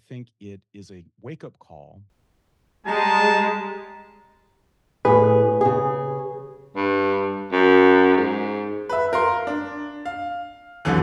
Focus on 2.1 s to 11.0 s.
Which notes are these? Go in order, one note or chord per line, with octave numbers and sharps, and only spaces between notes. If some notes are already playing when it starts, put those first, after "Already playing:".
G3 G#3 G#4 A5 A#5
A2 G#4 B4
C#3 G#4
G2
F#2
G#2
B4 E5
A#4 F5 C6
D4
F5
C2 F#2 D3 E3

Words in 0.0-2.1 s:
think it is a wake up call